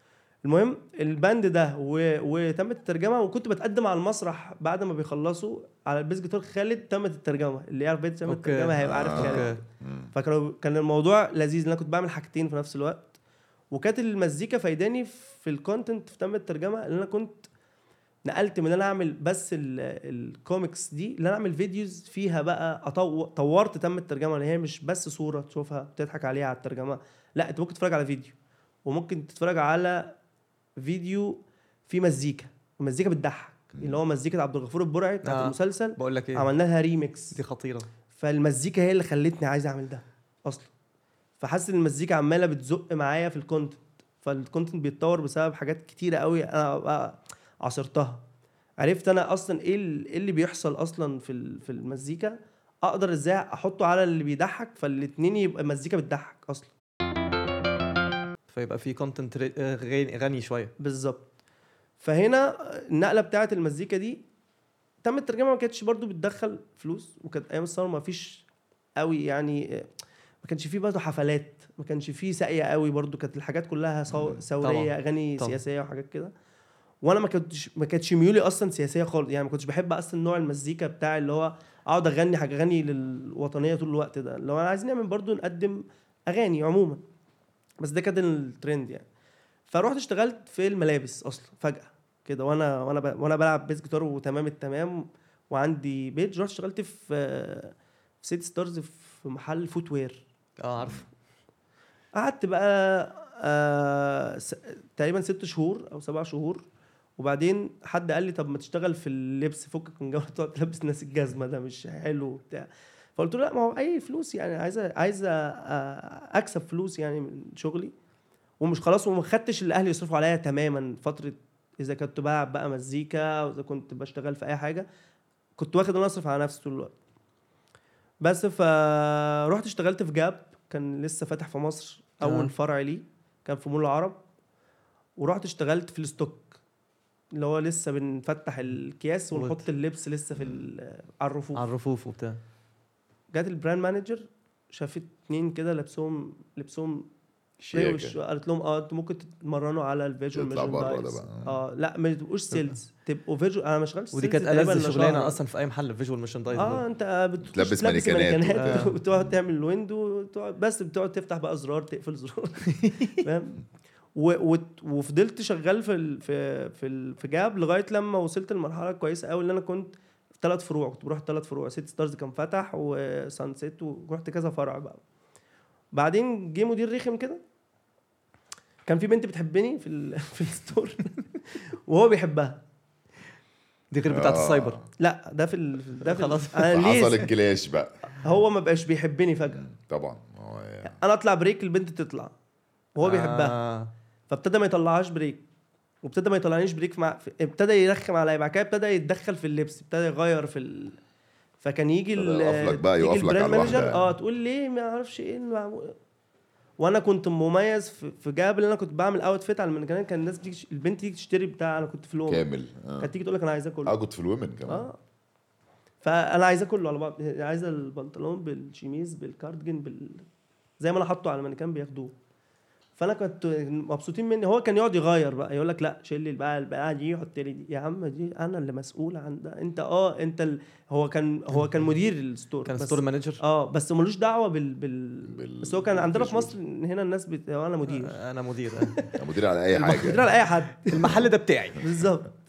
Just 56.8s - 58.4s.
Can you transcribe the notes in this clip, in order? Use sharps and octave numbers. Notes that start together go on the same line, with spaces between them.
F2 F4
F2 E4
F3 A4
F2 C#5
F3 D5
F2 E5
F3 F5
G5